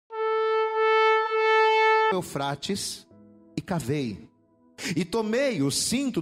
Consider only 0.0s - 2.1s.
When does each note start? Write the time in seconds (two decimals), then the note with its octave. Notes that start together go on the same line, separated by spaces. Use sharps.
0.13 A4
0.69 A4
1.26 A4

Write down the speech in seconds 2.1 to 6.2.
Eufrates e cavei e tomei o cinto